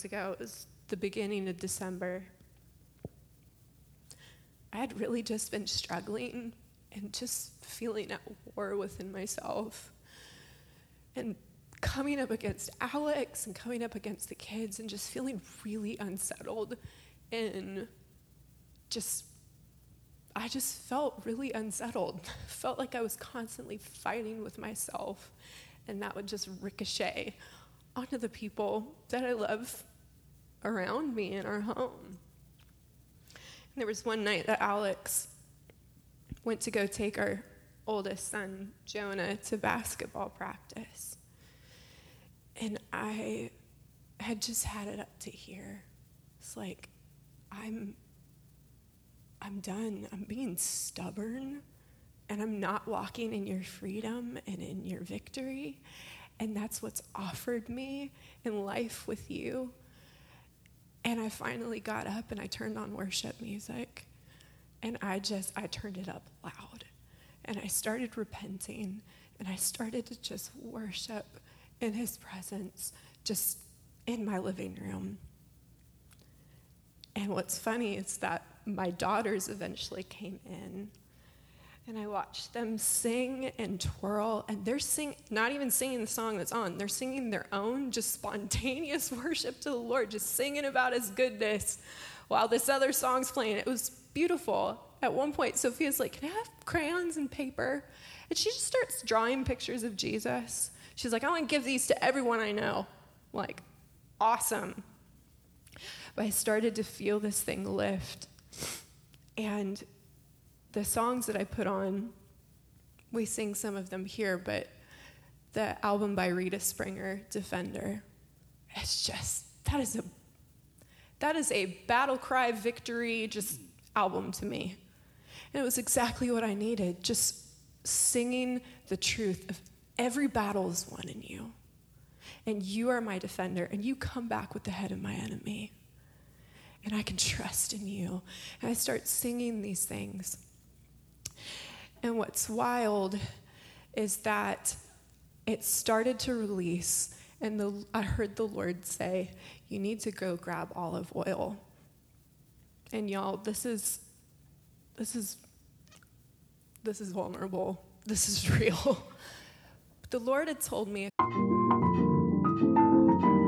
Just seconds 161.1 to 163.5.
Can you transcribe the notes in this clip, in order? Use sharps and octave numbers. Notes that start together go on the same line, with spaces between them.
A#2 C6
G3 A#3
A#2
G3 A#3 C6
F2 B5
D3 G3 A#3
F2
D3 G3 A#3
A2 D#6
E3 A3 C4
A2 A5
E3 A3 C4
F#2 A#5
D#3 G3 A#3 B5